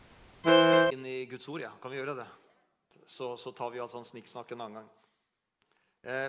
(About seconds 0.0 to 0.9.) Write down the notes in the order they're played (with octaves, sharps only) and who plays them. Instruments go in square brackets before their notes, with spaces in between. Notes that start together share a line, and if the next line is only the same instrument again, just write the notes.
[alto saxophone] E3 [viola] C5